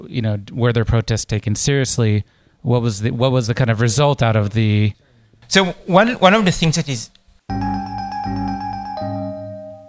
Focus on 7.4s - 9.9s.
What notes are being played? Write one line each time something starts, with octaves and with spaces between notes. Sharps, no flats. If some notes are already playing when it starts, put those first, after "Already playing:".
G#1 G#2 G3 C#4 G5
G#5
G5
G#5
G5
G#5
G#1 G#2 G3 C#4 G5
G#5
G5
G#5
G5
G#5
G#2 G3 C#4 D#5 G5